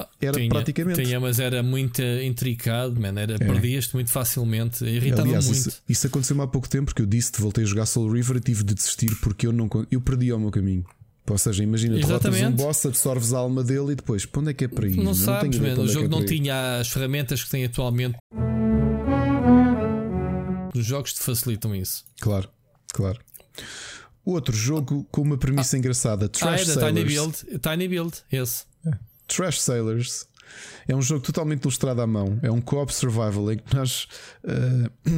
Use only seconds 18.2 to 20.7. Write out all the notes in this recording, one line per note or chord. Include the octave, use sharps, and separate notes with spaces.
E2 B2 A3
C#2 C#3
E2 B2 C#4
E2 B2 B3
F#2 C#3 A3
D#2 C#3 F#3